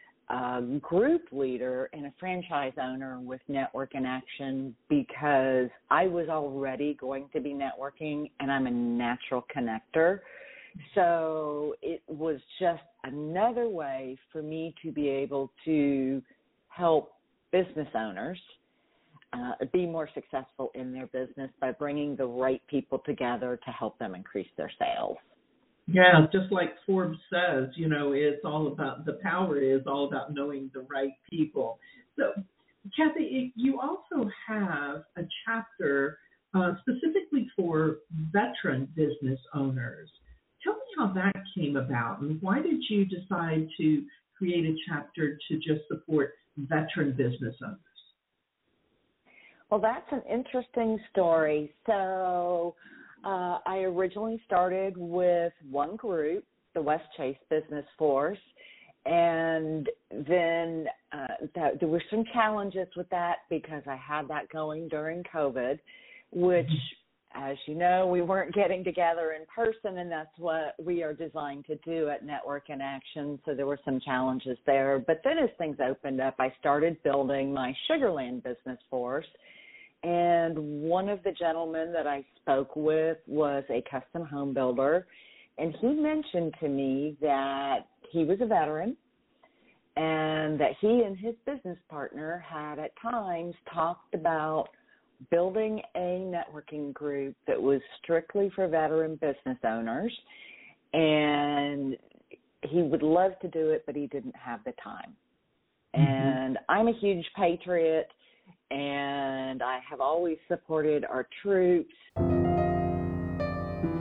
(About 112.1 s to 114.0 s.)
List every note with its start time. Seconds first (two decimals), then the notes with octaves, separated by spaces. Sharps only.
112.16 G1 F2 C3 F3 E5
112.30 D#5
112.44 F5
112.57 D#5
113.40 D5
113.83 E3